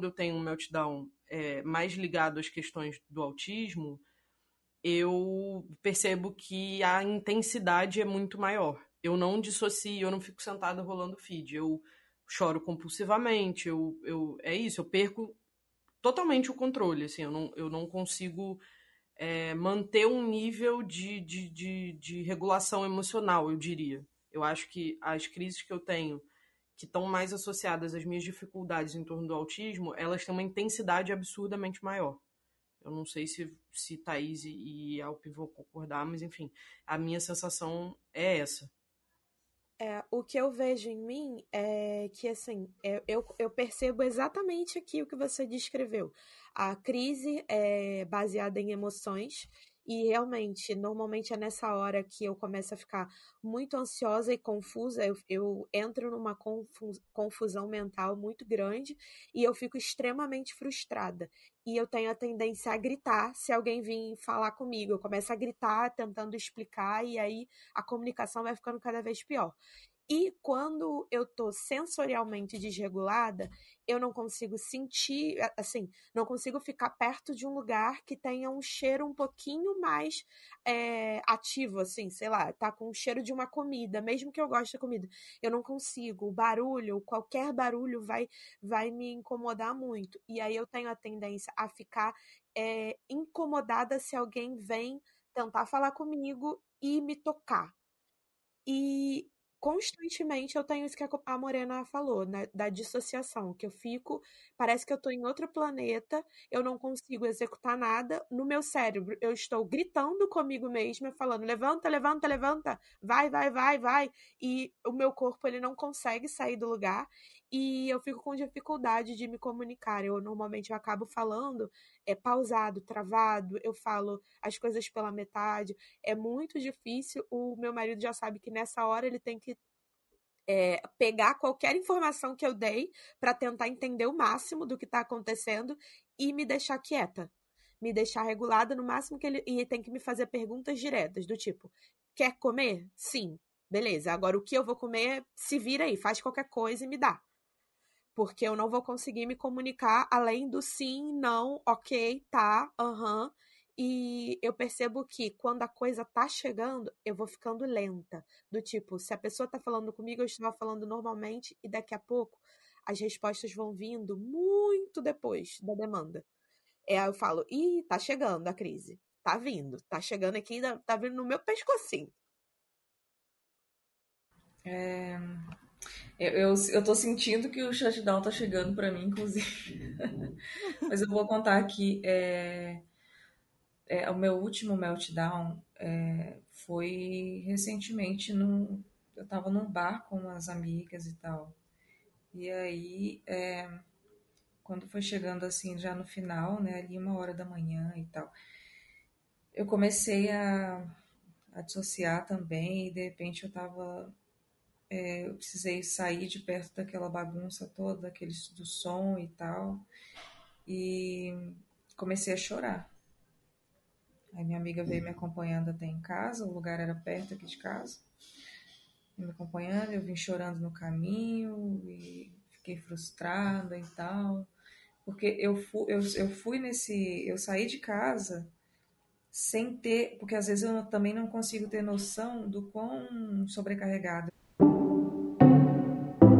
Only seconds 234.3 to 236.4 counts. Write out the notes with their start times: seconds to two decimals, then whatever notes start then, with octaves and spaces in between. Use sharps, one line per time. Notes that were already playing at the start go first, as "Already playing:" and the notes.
234.60 E3 G3 D4
235.40 D3 F#3 C4 F#4
236.22 A2 G3 C4 E4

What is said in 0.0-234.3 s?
eu tenho um meltdown é, mais ligado às questões do autismo, eu percebo que a intensidade é muito maior. Eu não dissocio, eu não fico sentada rolando feed. Eu choro compulsivamente, eu, eu, é isso, eu perco totalmente o controle. Assim, eu, não, eu não consigo é, manter um nível de, de, de, de regulação emocional, eu diria. Eu acho que as crises que eu tenho que estão mais associadas às minhas dificuldades em torno do autismo, elas têm uma intensidade absurdamente maior. Eu não sei se, se Thaís e Alpe vão concordar, mas enfim, a minha sensação é essa. É, o que eu vejo em mim é que, assim, é, eu, eu percebo exatamente aqui o que você descreveu. A crise é baseada em emoções e realmente, normalmente é nessa hora que eu começo a ficar muito ansiosa e confusa. Eu, eu entro numa confusão mental muito grande e eu fico extremamente frustrada. E eu tenho a tendência a gritar se alguém vir falar comigo. Eu começo a gritar, tentando explicar, e aí a comunicação vai ficando cada vez pior. E quando eu tô sensorialmente desregulada, eu não consigo sentir, assim, não consigo ficar perto de um lugar que tenha um cheiro um pouquinho mais é, ativo, assim, sei lá, tá com o cheiro de uma comida, mesmo que eu goste da comida. Eu não consigo. O barulho, qualquer barulho vai, vai me incomodar muito. E aí eu tenho a tendência a ficar é, incomodada se alguém vem tentar falar comigo e me tocar. E constantemente eu tenho isso que a Morena falou, né, da dissociação, que eu fico, parece que eu tô em outro planeta, eu não consigo executar nada, no meu cérebro eu estou gritando comigo mesma, falando, levanta, levanta, levanta, vai, vai, vai, vai, e o meu corpo ele não consegue sair do lugar, e eu fico com dificuldade de me comunicar, eu normalmente eu acabo falando é pausado, travado, eu falo as coisas pela metade, é muito difícil, o meu marido já sabe que nessa hora ele tem que é, pegar qualquer informação que eu dei para tentar entender o máximo do que está acontecendo e me deixar quieta. Me deixar regulada no máximo que ele. E tem que me fazer perguntas diretas, do tipo: quer comer? Sim. Beleza. Agora o que eu vou comer, se vira aí, faz qualquer coisa e me dá. Porque eu não vou conseguir me comunicar além do sim, não, ok, tá, aham. E eu percebo que quando a coisa tá chegando, eu vou ficando lenta. Do tipo, se a pessoa tá falando comigo, eu estava falando normalmente, e daqui a pouco as respostas vão vindo muito depois da demanda. É, eu falo, ih, tá chegando a crise. Tá vindo. Tá chegando aqui, tá vindo no meu pescocinho. É, eu, eu, eu tô sentindo que o shutdown tá chegando para mim, inclusive. Mas eu vou contar aqui. É, é, o meu último meltdown é, foi recentemente num, eu estava num bar com umas amigas e tal. E aí, é, quando foi chegando assim, já no final, né, ali uma hora da manhã e tal, eu comecei a, a dissociar também e de repente eu tava. É, eu precisei sair de perto daquela bagunça toda, daquele, do som e tal, e comecei a chorar Aí minha amiga veio me acompanhando até em casa, o lugar era perto aqui de casa. Me acompanhando, eu vim chorando no caminho e fiquei frustrada e tal. Porque eu fui, eu, eu fui nesse. Eu saí de casa sem ter. Porque às vezes eu também não consigo ter noção do quão sobrecarregada